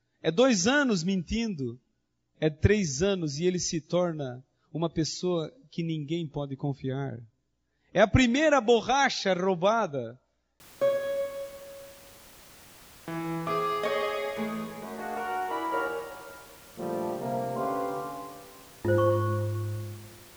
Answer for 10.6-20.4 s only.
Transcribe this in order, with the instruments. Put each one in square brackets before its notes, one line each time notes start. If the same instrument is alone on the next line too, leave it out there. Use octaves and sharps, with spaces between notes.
[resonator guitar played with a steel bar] C#5
[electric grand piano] E3
[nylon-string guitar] C4 [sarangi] G#4 [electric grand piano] E5 D6
[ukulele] C#5 D#5
[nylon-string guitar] E3 G#3 A3
[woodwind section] F#2
G#3 A#3 D4 F#4
F#4 A#4
E4 D5 G#5 B5
D#2 A#2 D#3 A#4 C#5 F6
[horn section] A#2 D3 F3 G3 A3
C3 A#3
D3 C#4 G4 B4 F5 C6
[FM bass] G#2 [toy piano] F4 C5
[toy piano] C#6